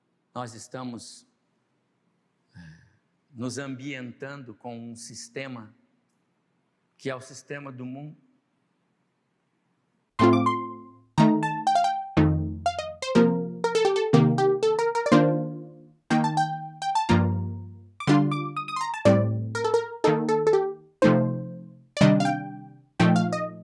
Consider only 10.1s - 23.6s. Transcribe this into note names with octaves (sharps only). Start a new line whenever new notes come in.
A2 A3 C4 F4 C6
D6
C6
D#3 A3 D#4 A#5
A5
G5
F5
G5
F2 D#3 A3 D#4
F5
D#5
C5
C3 F3 A#3 A#4
A#4
A4
G4
A4
C3 D#3 A#3 G4
G4
A4
A#4
A#4
D5
D#3 A#3 D4 F4 C5
D#3 A#3 D#4 G5
A5
G5
G5
A5
G2 F3 A#3 F4 A#5
D6
D3 G3 D4 F4 C6
D6
D#6
D#6
C6
A#5
A5
A2 G3 C4 D5
A#4
A4
A#4
D#3 A#3 D#4 A4
A4
A4
G4
C3 F3 A3 D#4 C5
D5
C3 D#3 G3 D4 D#5
F5
G5
A#2 F3 A3 D#4 G5
F5
D#5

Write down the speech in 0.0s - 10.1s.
nós estamos nos ambientando com um sistema que é o sistema do mundo.